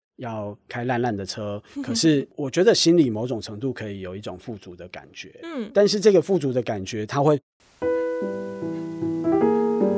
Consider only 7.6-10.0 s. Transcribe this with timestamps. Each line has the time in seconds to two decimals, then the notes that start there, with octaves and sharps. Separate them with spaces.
7.82 E4 B4
8.21 G3
8.62 E3
9.01 E3
9.24 E4
9.32 G4
9.41 A#3 G#4
9.81 G3